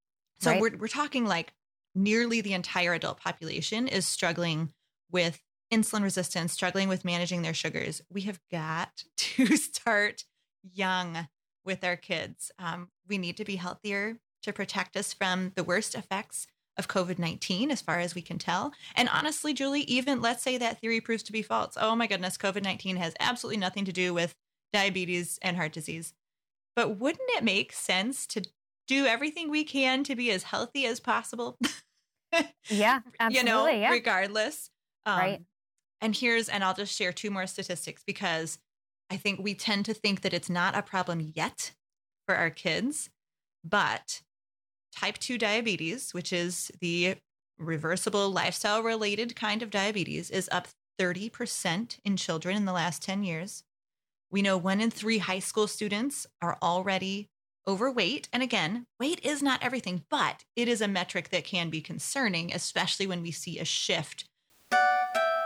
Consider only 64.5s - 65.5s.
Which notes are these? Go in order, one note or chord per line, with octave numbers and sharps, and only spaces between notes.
D5 F#5
E5 G5